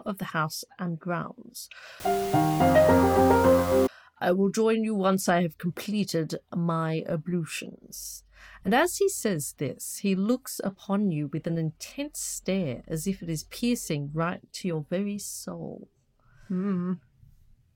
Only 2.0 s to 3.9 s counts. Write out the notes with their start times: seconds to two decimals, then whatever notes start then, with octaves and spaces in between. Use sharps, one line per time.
2.05 G3 F5
2.33 D#3 F5
2.60 F2 F5
2.75 D#5
2.88 F2 A#4
3.02 G4
3.16 F2 G4
3.30 A#4
3.44 F2 C5
3.58 C5
3.72 G3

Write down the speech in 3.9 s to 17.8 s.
I will join you once I have completed my ablutions. And as he says this, he looks upon you with an intense stare as if it is piercing right to your very soul. Hmm.